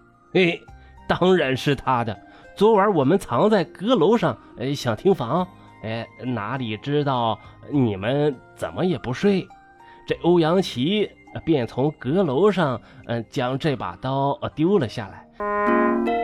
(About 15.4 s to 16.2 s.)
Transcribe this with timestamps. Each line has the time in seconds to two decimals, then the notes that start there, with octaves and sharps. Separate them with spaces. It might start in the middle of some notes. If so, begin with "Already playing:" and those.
Already playing: G#3
15.67 A#3 C#4 F4
16.06 D#4 A#4 F5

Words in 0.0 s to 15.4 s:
：“嘿，当然是他的。昨晚我们藏在阁楼上，哎，想听房，哎，哪里知道你们怎么也不睡？这欧阳琪便从阁楼上，嗯，将这把刀丢了下来，